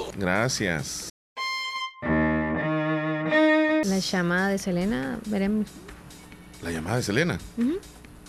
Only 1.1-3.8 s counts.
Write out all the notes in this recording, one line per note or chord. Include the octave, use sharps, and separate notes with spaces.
C6
D#2
D#3
D#4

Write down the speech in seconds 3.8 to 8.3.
La llamada de Selena, veremos. ¿La llamada de Selena?